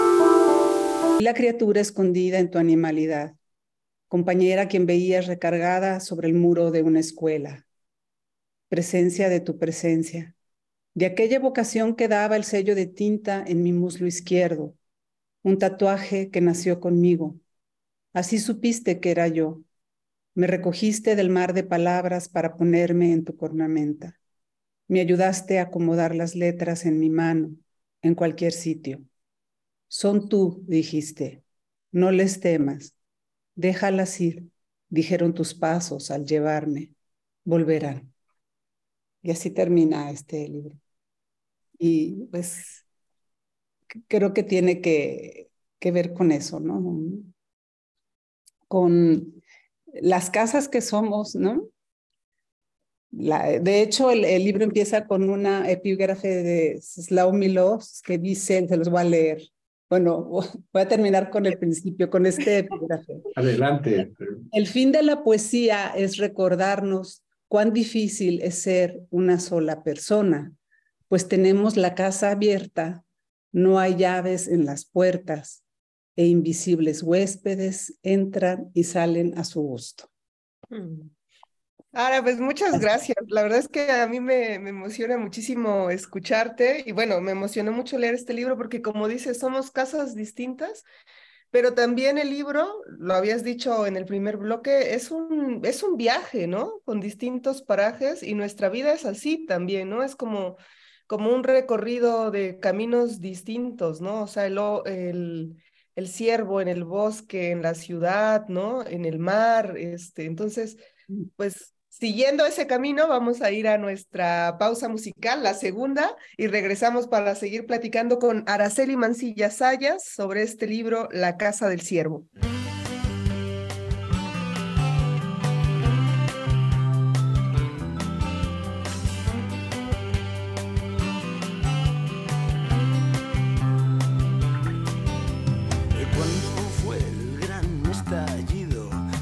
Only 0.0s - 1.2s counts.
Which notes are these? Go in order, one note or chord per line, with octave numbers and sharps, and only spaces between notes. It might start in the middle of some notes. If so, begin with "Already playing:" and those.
Already playing: F4 G4 A4
E4
D4
E4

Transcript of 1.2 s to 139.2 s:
la criatura escondida en tu animalidad, compañera quien veías recargada sobre el muro de una escuela. Presencia de tu presencia de aquella evocación que daba el sello de tinta en mi muslo izquierdo, un tatuaje que nació conmigo. Así supiste que era yo. Me recogiste del mar de palabras para ponerme en tu cornamenta. Me ayudaste a acomodar las letras en mi mano, en cualquier sitio. Son tú, dijiste. No les temas. Déjalas ir, dijeron tus pasos al llevarme. Volverán. Y así termina este libro. Y pues creo que tiene que, que ver con eso, ¿no? Con las casas que somos, ¿no? La, de hecho, el, el, libro empieza con una epígrafe de Slav Milos que dice, se los voy a leer. Bueno, voy a terminar con el principio, con este epígrafe. Adelante. El fin de la poesía es recordarnos cuán difícil es ser una sola persona pues tenemos la casa abierta, no hay llaves en las puertas e invisibles huéspedes entran y salen a su gusto. Mm. Ahora, pues muchas gracias. La verdad es que a mí me, emociona muchísimo escucharte y bueno, me emocionó mucho leer este libro porque como dices, somos casas distintas, pero también el libro, lo habías dicho en el primer bloque, es un, es un viaje, ¿no? Con distintos parajes y nuestra vida es así también, ¿no? Es como como un recorrido de caminos distintos, ¿no? O sea, el, el, el ciervo en el bosque, en la ciudad, ¿no? En el mar, este, entonces, mm. pues siguiendo ese camino, vamos a ir a nuestra pausa musical, la segunda, y regresamos para seguir platicando con Araceli Mancilla Sayas sobre este libro, La Casa del Ciervo. ¿Cuándo fue el gran estallido?